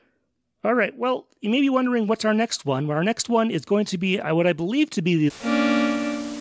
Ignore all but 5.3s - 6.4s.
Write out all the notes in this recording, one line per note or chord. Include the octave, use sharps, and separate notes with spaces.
A#3 C#4 D4